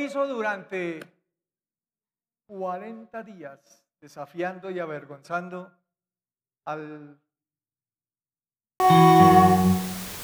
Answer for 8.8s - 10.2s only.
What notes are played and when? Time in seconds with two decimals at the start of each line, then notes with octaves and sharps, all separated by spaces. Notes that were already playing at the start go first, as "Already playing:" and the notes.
Already playing: F#4
8.90 E3
9.20 F#2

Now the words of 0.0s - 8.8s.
hizo durante 40 días, desafiando y avergonzando al